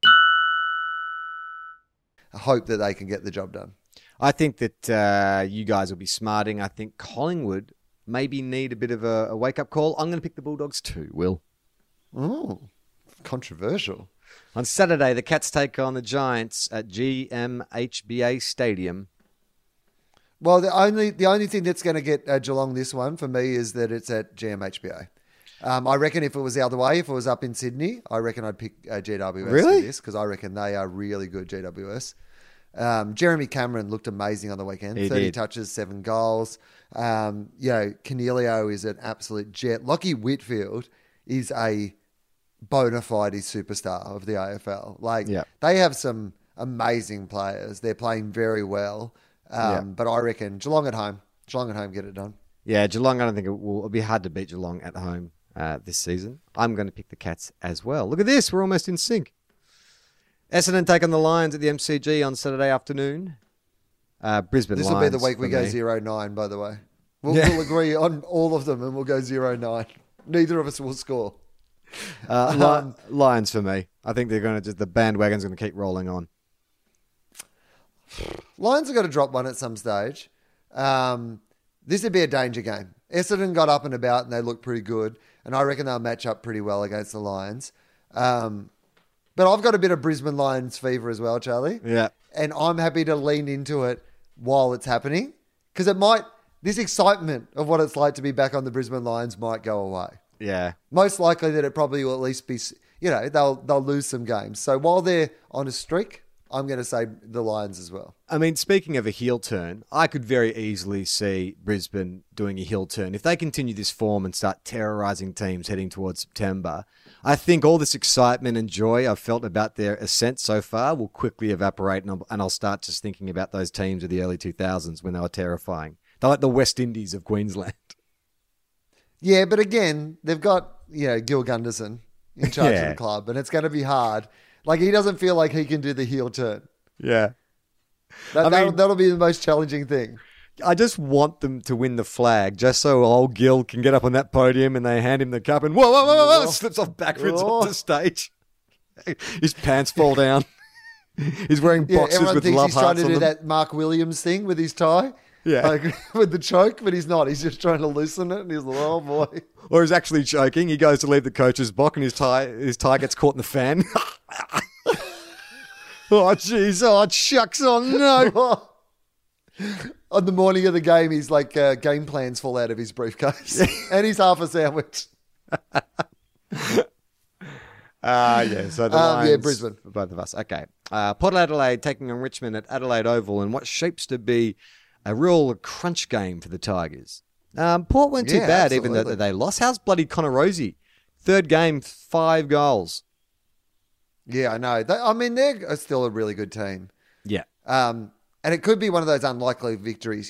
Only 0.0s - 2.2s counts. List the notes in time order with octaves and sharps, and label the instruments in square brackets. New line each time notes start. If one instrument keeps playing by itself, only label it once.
[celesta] E6 F#6 F#7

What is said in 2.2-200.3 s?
hope that they can get the job done. I think that uh, you guys will be smarting. I think Collingwood maybe need a bit of a, a wake up call. I'm going to pick the Bulldogs too. Will. Oh, controversial. On Saturday, the Cats take on the Giants at GMHBA Stadium. Well, the only the only thing that's going to get uh, Geelong this one for me is that it's at GMHBA. Um, I reckon if it was the other way, if it was up in Sydney, I reckon I'd pick uh, GWS Really? for this because I reckon they are really good GWS. Um, Jeremy Cameron looked amazing on the weekend. He 30 did. touches, seven goals. Um, you know, Coniglio is an absolute jet. Lachie Whitfield is a bona fide superstar of the AFL. Like, Yeah. they have some amazing players. They're playing very well. Um, Yeah. But I reckon Geelong at home. Geelong at home get it done. Yeah, Geelong, I don't think it will it'll be hard to beat Geelong at home uh, this season. I'm going to pick the Cats as well. Look at this. We're almost in sync. Essendon take on the Lions at the MCG on Saturday afternoon. Uh, Brisbane This will be the week we go me. zero nine. By the way, we'll, Yeah. we'll agree on all of them, and we'll go zero nine. Neither of us will score. Uh, Li- Lions for me. I think they're going to just the bandwagon's going to keep rolling on. Lions are going to drop one at some stage. Um, this would be a danger game. Essendon got up and about, and they look pretty good, and I reckon they'll match up pretty well against the Lions. Um, but I've got a bit of Brisbane Lions fever as well, Charlie. Yeah. and I'm happy to lean into it while it's happening because it might. This excitement of what it's like to be back on the Brisbane Lions might go away. Yeah. Most likely that it probably will at least be. You know, they'll they'll lose some games. So while they're on a streak, I'm going to say the Lions as well. I mean, speaking of a heel turn, I could very easily see Brisbane doing a heel turn. If they continue this form and start terrorizing teams heading towards September, I think all this excitement and joy I've felt about their ascent so far will quickly evaporate, and I'll, and I'll start just thinking about those teams of the early 2000s when they were terrifying. They're like the West Indies of Queensland. Yeah, but again, they've got you know Gil Gunderson in charge of the club, and it's going to be hard. Like he doesn't feel like he can do the heel turn. Yeah. That, I that'll, mean- that'll be the most challenging thing. I just want them to win the flag, just so old Gil can get up on that podium and they hand him the cup and whoa, whoa, whoa, whoa, Whoa. slips off backwards Whoa. off the stage. His pants fall down. He's wearing Yeah, boxes everyone with thinks love he's trying to do them. that Mark Williams thing with his tie. Yeah. Like, with the choke, but he's not. He's just trying to loosen it, and he's like, "Oh boy!" Or he's actually choking. He goes to leave the coach's box and his tie his tie gets caught in the fan. oh jeez, oh shucks, oh no. On the morning of the game, he's like, uh, game plans fall out of his briefcase, and he's half a sandwich. Ah, yeah. So the Um, yeah, Brisbane. for both of us. Okay. Uh, Port Adelaide taking on Richmond at Adelaide Oval and what shapes to be a real crunch game for the Tigers. Um, Port weren't too Yeah, bad, even though they lost. How's bloody Connor Rozee? Third game, five goals. Yeah, I know. They, I mean, they're still a really good team. Yeah. Um, and it could be one of those unlikely victories.